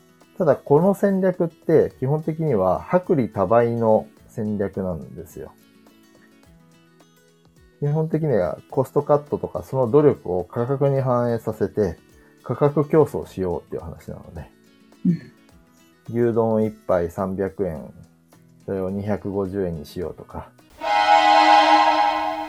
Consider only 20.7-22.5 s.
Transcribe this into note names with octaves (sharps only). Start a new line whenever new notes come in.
D#4 E5 F#5 G#5 C6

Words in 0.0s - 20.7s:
ただこの戦略って基本的には薄利多売の戦略なんですよ。基本的にはコストカットとかその努力を価格に反映させて価格競争しようっていう話なので、うん 牛丼1杯300円、それを250円にしようとか、